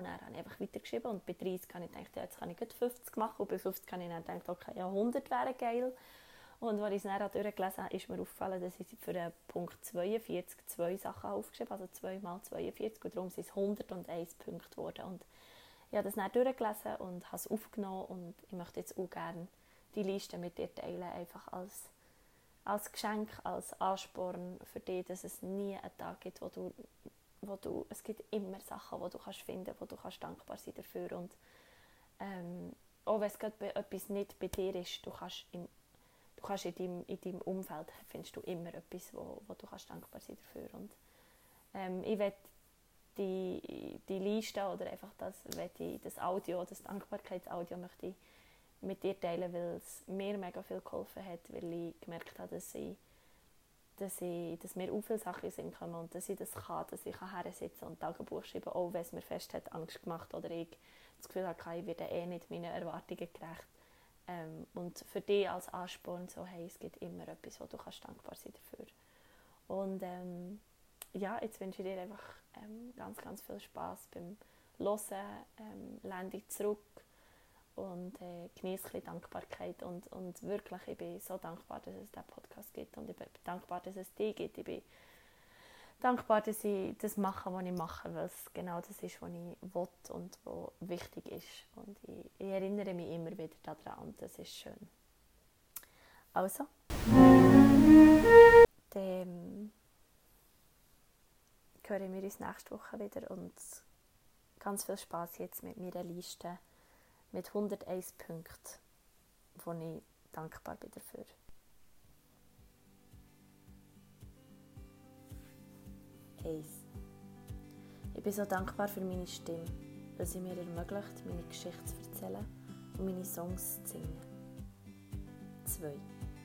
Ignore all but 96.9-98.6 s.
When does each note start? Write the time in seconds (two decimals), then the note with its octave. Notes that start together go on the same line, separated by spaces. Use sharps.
97.11 A#2 F3 C4 F#4
97.50 A3 C#4
97.82 D#4
98.27 A#4